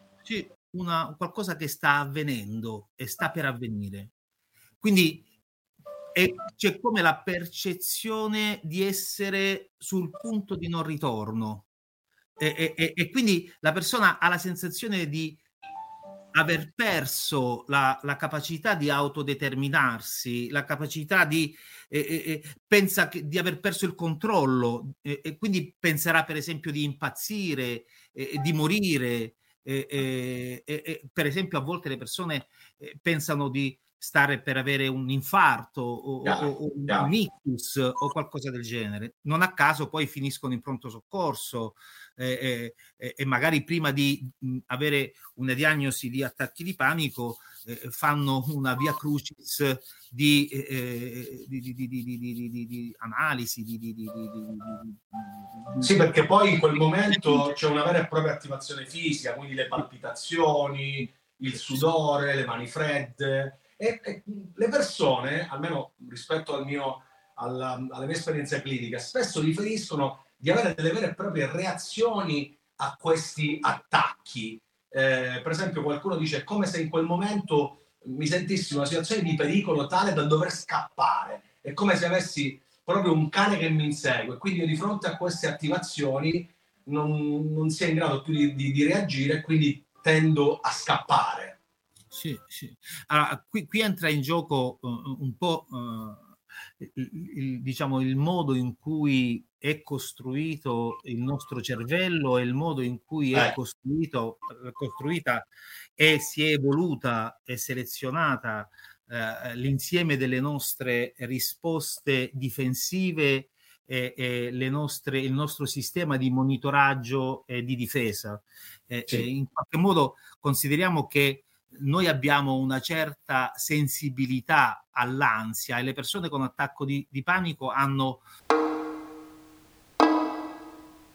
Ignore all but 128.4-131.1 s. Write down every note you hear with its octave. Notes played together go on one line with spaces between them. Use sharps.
D#3
D#4 E4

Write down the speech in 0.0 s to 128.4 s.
Sì, una, qualcosa che sta avvenendo e sta per avvenire. Quindi è, c'è come la percezione di essere sul punto di non ritorno. E, e, e, quindi la persona ha la sensazione di aver perso la, la, capacità di autodeterminarsi, la capacità di eh, eh, pensa che, di aver perso il controllo eh, e quindi penserà per esempio di impazzire, di morire. per esempio a volte le persone pensano di stare per avere un infarto o, yeah, o, o yeah. un ictus o qualcosa del genere. Non a caso poi finiscono in pronto soccorso eh, eh, e magari prima di mh, avere una diagnosi di attacchi di panico eh, fanno una via crucis di, analisi. Sì, perché poi in quel momento c'è una vera e propria attivazione fisica, quindi le palpitazioni, il sudore, le mani fredde e, e le persone, almeno rispetto al mio, alla, alla mia esperienza clinica, spesso riferiscono di avere delle vere e proprie reazioni a questi attacchi. Eh, per esempio, qualcuno dice è come se in quel momento mi sentissi in una situazione di pericolo tale da dover scappare. È come se avessi proprio un cane che mi insegue. Quindi io di fronte a queste attivazioni non, non sia in grado più di, di, di reagire, quindi tendo a scappare. Sì, sì. Allora, qui, qui, entra in gioco uh, un po' uh, il, il, diciamo, il modo in cui è costruito il nostro cervello e il modo in cui è eh. costruito, costruita e si è evoluta e selezionata uh, l'insieme delle nostre risposte difensive e, e nostre, il nostro sistema di monitoraggio e di difesa. Sì. in qualche modo consideriamo che noi abbiamo una certa sensibilità all'ansia e le persone con attacco di, di panico hanno